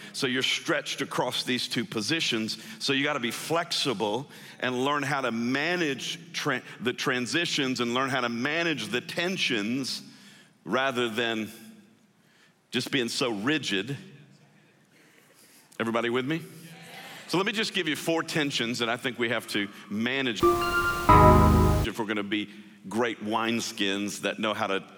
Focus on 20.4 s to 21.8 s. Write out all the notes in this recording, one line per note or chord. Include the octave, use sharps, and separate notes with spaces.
F4 D6
F6
G#1 D#2 B2 G#3 D#4 B5 D#6 E6